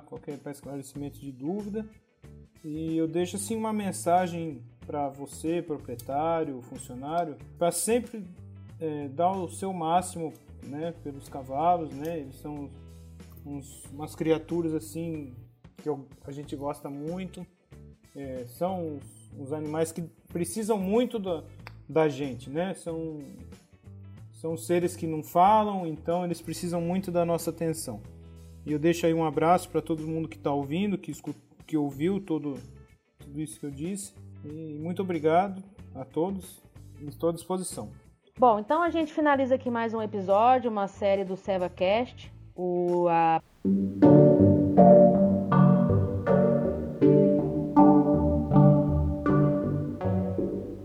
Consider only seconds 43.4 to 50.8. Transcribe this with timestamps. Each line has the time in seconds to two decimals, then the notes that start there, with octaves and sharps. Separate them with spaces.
43.65 G2
44.02 D3 F#3 A#3 D4
44.40 G2
44.77 D3 F#3 A#3 D4
45.15 G2
45.52 D3 F#3 A#3 D4
45.89 G2
46.27 D3 F#3 A#3 D4
46.64 D#2
47.01 D3 G3 D4
47.39 D#2
47.76 D3 G3 D4
48.14 D#2
48.51 D3 G3 D4
48.89 D#2
49.26 D3 G3 D4
49.63 G1
50.01 G2 F#3
50.38 G1